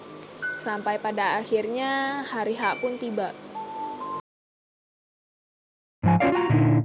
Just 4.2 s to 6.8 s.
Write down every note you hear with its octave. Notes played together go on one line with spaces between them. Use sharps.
G#2 F3 G#5
C#4 F4 F#4 C#5 D5 F5
F4 F#4 G5 A#5
A#2 D3 D#4 E4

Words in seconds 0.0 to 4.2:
Sampai pada akhirnya hari H pun tiba.